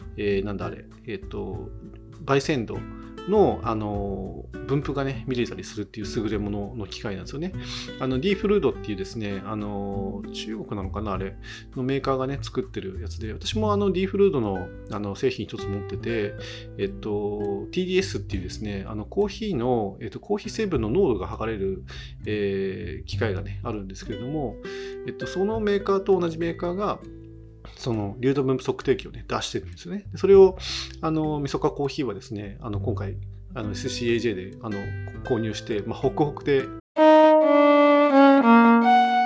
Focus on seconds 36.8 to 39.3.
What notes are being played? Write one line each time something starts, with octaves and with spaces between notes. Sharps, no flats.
D#4
D4
C#4
A#3
F#5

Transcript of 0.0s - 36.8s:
えー、なんだあれ、えっ、ー、と、焙煎度のあの分布がね見れたりするっていう優れものの機械なんですよね。あの D フルードっていうですねあの中国なのかなあれ のメーカーがね作ってるやつで私もあの D フルードのあの製品一つ持ってて、えっと、TDS っていうですねあのコーヒーの、えっと、コーヒー成分の濃度が測れる、えー、機械がねあるんですけれども、えっと、そのメーカーと同じメーカーがその流動分布測定器をね、出してるんですよね。それを、あの、みそかコーヒーはですね、あの、今回、あの、SCAJ で、あの、購入して、まあ、ホクホクで